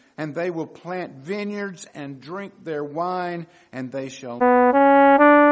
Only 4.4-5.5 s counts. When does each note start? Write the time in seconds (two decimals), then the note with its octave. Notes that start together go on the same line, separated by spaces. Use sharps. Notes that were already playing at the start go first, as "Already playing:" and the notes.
Already playing: B3
4.73 C#4
5.19 D4